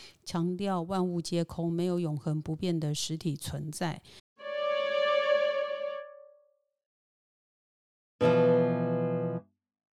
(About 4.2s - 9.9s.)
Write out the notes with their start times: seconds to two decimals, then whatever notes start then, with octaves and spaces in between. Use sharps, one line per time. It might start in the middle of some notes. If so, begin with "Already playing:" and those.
4.40 C#5 D5
8.21 B2 D3 E3 F3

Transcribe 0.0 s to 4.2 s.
强调万物皆空，没有永恒不变的实体存在。